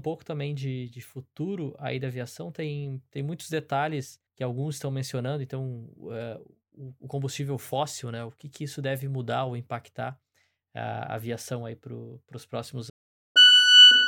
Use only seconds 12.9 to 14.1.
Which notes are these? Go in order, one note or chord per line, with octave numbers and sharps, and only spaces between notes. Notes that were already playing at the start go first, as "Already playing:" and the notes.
F#6